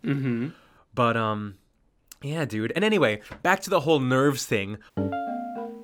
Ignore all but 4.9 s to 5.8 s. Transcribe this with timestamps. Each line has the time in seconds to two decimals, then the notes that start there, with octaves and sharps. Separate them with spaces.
4.97 G2 C#4 A4 D5
5.12 F5
5.27 A3 B3 D#5
5.55 A3 A#4 B5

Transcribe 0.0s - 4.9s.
Mm-hmm. But um yeah, dude. And anyway, back to the whole nerves thing.